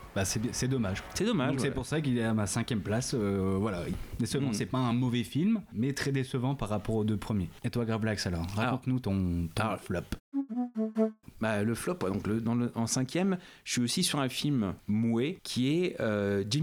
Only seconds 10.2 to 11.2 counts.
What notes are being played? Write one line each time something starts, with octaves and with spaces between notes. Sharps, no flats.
C#4
A3
B3
A3
A3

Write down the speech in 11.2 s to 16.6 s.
Bah, le flop, ouais, donc le- dans le- en cinquième, je suis aussi sur un film mouet qui est euh,